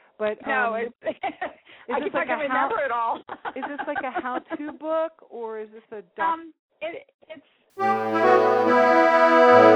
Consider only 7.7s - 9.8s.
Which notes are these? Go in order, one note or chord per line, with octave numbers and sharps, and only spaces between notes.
A2 G4
E4
B3 F#4
B3 E4
B3
A2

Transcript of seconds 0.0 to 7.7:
But No, um, it's, is I guess like I can a how- remember it all. is this like a how-to book or is this a doc- Um, it it's